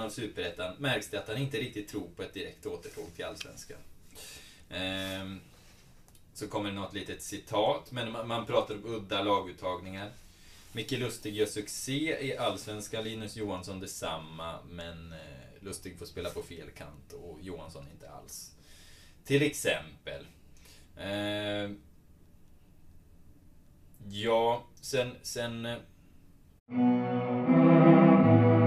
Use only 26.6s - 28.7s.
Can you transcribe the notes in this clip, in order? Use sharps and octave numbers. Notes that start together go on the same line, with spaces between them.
B2 F#3 B3
E3 G3 C4
A2 E3 G3 B3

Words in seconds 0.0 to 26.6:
av Superettan märks det att han inte riktigt tror på ett direkt återtåg till Allsvenskan. Ehm, så kommer det något litet citat, men man, man pratar om udda laguttagningar. Micke Lustig gör succé i Allsvenskan, Linus Johansson detsamma, men eh, Lustig får spela på fel kant och Johansson inte alls. Till exempel. Eh, Ja, sen, sen... Eh,